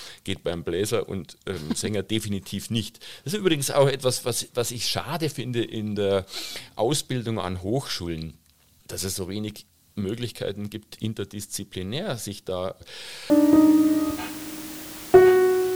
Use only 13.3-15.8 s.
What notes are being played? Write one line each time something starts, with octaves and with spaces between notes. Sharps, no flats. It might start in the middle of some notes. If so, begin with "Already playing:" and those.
Already playing: D4 D#4
D#4
F#4